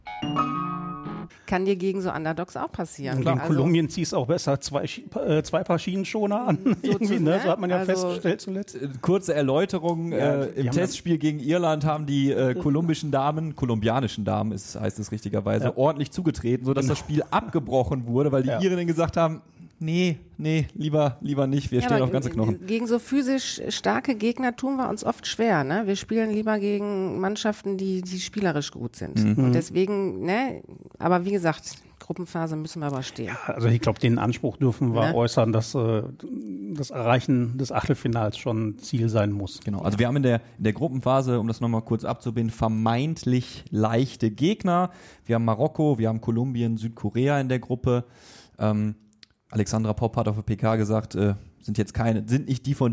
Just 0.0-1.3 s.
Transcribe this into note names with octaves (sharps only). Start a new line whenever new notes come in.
F#5 G#5
D3 E3 A#3 F7
B3 C4 C#6 D#6
F3
E3 F3 G#3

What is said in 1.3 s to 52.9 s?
Kann dir gegen so Underdogs auch passieren. Und gegen Also- Kolumbien ziehst auch besser zwei, äh, zwei Paar Schienenschoner an. zu- ne? ne? So hat man ja Also- festgestellt zuletzt. Äh, kurze Erläuterung. Ja, äh, Im Testspiel gegen Irland haben die äh, kolumbischen Damen, kolumbianischen Damen ist, heißt es richtigerweise, Ja. ordentlich zugetreten, sodass das Spiel abgebrochen wurde, weil die Ja. Irinnen gesagt haben, nee, nee, lieber, lieber nicht, wir Ja, stehen auf ganze Knochen. Gegen so physisch starke Gegner tun wir uns oft schwer. Ne? Wir spielen lieber gegen Mannschaften, die, die spielerisch gut sind. Mhm. Und deswegen, ne, aber wie gesagt, Gruppenphase müssen wir aber stehen. Also ich glaube, den Anspruch dürfen wir Ne? äußern, dass äh, das Erreichen des Achtelfinals schon Ziel sein muss. Genau, also wir haben in der, in der Gruppenphase, um das nochmal kurz abzubinden, vermeintlich leichte Gegner. Wir haben Marokko, wir haben Kolumbien, Südkorea in der Gruppe. Ähm, Alexandra Popp hat auf der PK gesagt, äh, sind jetzt keine, sind nicht die von